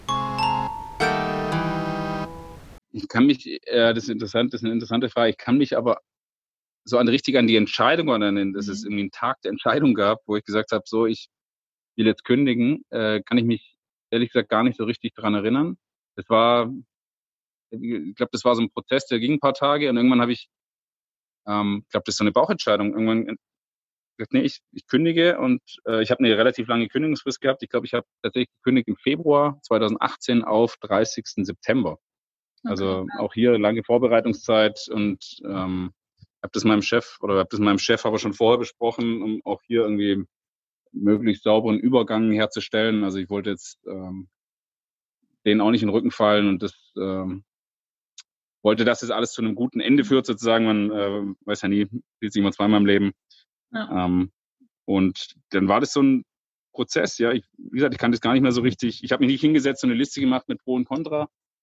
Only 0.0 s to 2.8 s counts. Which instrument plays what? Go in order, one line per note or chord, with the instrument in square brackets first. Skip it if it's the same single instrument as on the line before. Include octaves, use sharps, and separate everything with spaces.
[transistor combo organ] C3 G#3 [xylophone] C#6
[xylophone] A5 A#5
[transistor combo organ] D#3 G3 [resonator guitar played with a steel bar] A3 A#3 A4 [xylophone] F#5 G6 D7
[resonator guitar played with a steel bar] E3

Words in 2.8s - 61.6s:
Ich kann mich, äh, das ist interessant, das ist eine interessante Frage, ich kann mich aber so an richtig an die Entscheidung erinnern, dass mhm. es irgendwie einen Tag der Entscheidung gab, wo ich gesagt habe, so, ich will jetzt kündigen, äh, kann ich mich ehrlich gesagt gar nicht so richtig dran erinnern. Das war, ich glaube, das war so ein Prozess, der ging ein paar Tage und irgendwann habe ich, ähm, ich glaube, das ist so eine Bauchentscheidung. Irgendwann gesagt, nee, ich, ich kündige und äh, ich habe eine relativ lange Kündigungsfrist gehabt. Ich glaube, ich habe tatsächlich gekündigt im Februar 2018 auf 30. September. Also okay. auch hier lange Vorbereitungszeit und ähm, habe das meinem Chef oder habe das meinem Chef aber schon vorher besprochen, um auch hier irgendwie möglichst sauberen Übergang herzustellen. Also ich wollte jetzt ähm, denen auch nicht in den Rücken fallen und das ähm, wollte, dass das alles zu einem guten Ende führt sozusagen. Man äh, weiß ja nie, sieht sich immer zweimal im Leben. Ja. Ähm, und dann war das so ein Prozess, ja. Ich, wie gesagt, ich kann das gar nicht mehr so richtig. Ich habe mich nicht hingesetzt und eine Liste gemacht mit Pro und Contra.